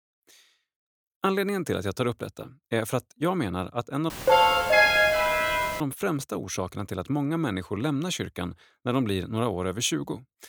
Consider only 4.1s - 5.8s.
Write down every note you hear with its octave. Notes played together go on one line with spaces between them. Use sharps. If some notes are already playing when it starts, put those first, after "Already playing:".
A4 C5 C#5 F5 A5
D#5 F5 G#5 C7
B4 C5 E5